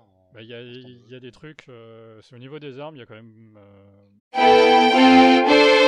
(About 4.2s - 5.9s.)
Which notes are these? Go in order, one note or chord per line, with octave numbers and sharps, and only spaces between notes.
B3 E4 A4 G5
C4 F4 A4
D4 A4 C5